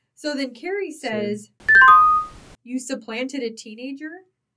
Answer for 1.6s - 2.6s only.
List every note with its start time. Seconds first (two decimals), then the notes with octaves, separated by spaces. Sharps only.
1.69 A6
1.75 G6
1.81 C6
1.88 D#6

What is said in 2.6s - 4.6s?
you supplanted a teenager?